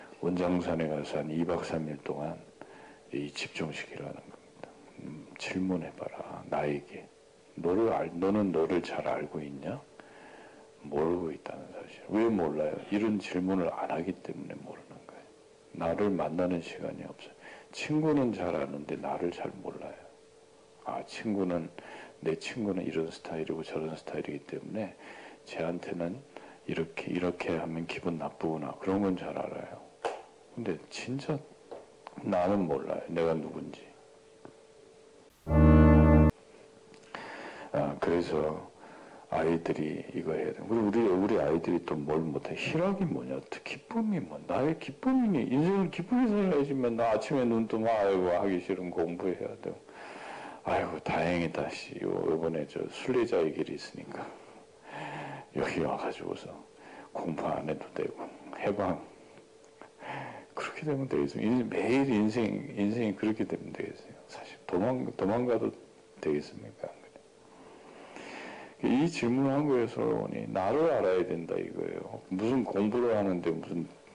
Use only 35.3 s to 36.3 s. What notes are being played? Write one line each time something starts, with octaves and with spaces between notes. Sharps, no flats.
D#2 D4